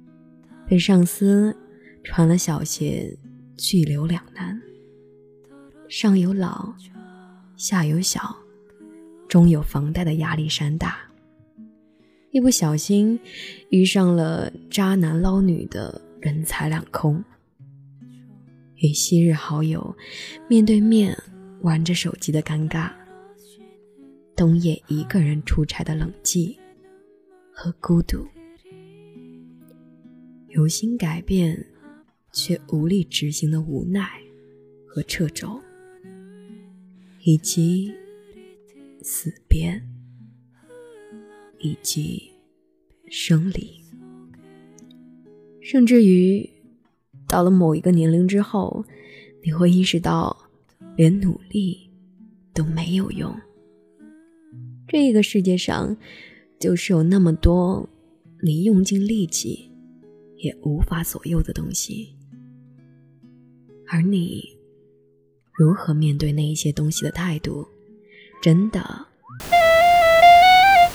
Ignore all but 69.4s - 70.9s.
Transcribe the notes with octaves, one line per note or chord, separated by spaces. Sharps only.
F5
E5
F5
E5
F5
F#5
G5
F5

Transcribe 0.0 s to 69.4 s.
被上司传了小鞋，巨流两难。上有老，下有小，中有房贷的压力山大。一不小心遇上了渣男捞女的人财两空，与昔日好友面对面玩着手机的尴尬。冬夜一个人出差的冷寂和孤独，有心改变却无力执行的无奈和掣肘，以及死别，以及生离，甚至于到了某一个年龄之后，你会意识到，连努力都没有用。这个世界上，就是有那么多你用尽力气也无法左右的东西，而你如何面对那一些东西的态度，真的